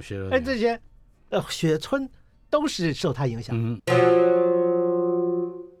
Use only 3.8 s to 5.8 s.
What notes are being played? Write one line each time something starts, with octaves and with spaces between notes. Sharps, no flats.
F3 F#3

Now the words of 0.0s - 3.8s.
哎，这些呃雪村都是受他影响。